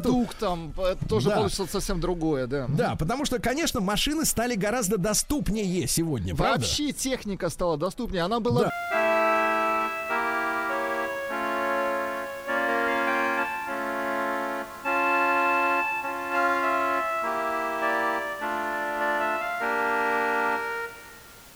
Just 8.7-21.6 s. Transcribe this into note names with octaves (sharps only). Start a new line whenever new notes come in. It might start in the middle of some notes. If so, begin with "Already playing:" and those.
Already playing: F5
A3 E4 G4 E5
A#3 E4 G4 A#4
C#5
A3 C#4 F4
A#3 C#4 F4 D5
A#4
F5
G5
A5
A3 C#4 F4
C#4 F4 A5
C#4 F4 A5
F5
E5
A#3 E4 G4
D5
A3 D4 F4
D5
E5
F5
A#3 D4 G4 A#4